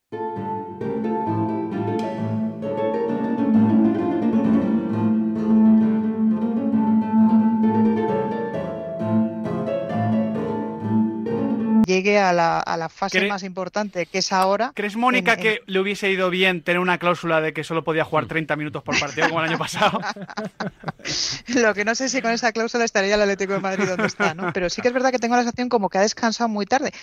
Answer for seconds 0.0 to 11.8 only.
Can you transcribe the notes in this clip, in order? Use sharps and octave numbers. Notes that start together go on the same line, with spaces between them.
F4 A4
G2 D3 G3
D2 C#3 G3 G4 A#4
F4 A4
A2 F3 E4 G4
E4 G4
A2 E3 G3 D4 F4
F4 A4
C#5 E5
A2 E3 G3
E2 D3 G3 A4 C#5
A4 C#5
G4 A#4
E2 C#3 G3 A#3 D4
A#3 D4
A3 C#4
A2 G3 A#3 D4
C#4 E4
D4 F4
G4
G2 F3 D4 F4
D4 F4
A#3 D4
A3 C#4
F2 E3 G3 A#3
C#4
G3 A#3
A2 F3
E2 D3 F3 A3
A3
G3
G2 D3 G3 A3
A3
G2 F3
A3
G3 A#3
A3 C#4
G2 D3 G3 A3
G3
A3
G2 F3 A3
G3 A#3
A3
A2 G3 F4 A4
G4 A#4
G4 A#4
F4 A4
E2 C#3 G3 A4 C#5
A#4 D5
F2 E3 G3 C#5 E5
A2 F3
E2 C#3 F3 E5
C#5 E5
A2 E3 G3 D5 F5
C#5 E5
E2 D3 F3 A#4 D5
A2 G3
D2 C#3 F3 G4 A#4
A3 C#4
A#3
A3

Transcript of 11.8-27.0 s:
llegue a la, a la fase ¿Cre- más importante, que es ahora. ¿Crees, Mónica, en- en- que le hubiese ido bien tener una cláusula de que solo podía jugar 30 minutos por partido como el año pasado? Lo que no sé si con esa cláusula estaría el Atlético de Madrid donde está, ¿no? Pero sí que es verdad que tengo la sensación como que ha descansado muy tarde.